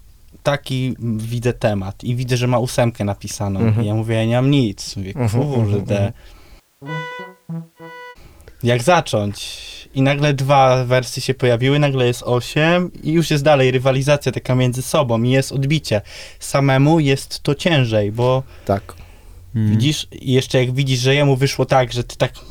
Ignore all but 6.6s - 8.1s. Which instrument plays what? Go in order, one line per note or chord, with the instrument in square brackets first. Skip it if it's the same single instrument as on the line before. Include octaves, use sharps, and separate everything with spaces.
[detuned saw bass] C#3
[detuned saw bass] D#3 [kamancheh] B4
[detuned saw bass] F#3
E3
[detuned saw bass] E3 [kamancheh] B4